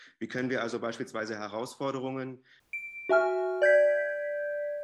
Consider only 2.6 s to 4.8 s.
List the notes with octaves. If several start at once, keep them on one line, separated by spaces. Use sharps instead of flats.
D7
F#4 E5 G#5 F6
D5 G6 G#6 B6